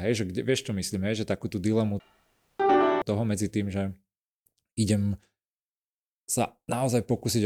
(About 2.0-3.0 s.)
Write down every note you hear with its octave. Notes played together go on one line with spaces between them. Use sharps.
G4
D4 F#4
E4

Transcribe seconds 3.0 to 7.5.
toho medzi tým, že idem sa naozaj pokúsiť